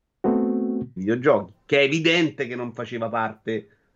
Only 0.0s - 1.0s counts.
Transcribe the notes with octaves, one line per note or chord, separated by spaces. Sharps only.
A3 B3 C4 F#4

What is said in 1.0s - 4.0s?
videogiochi, che è evidente che non faceva parte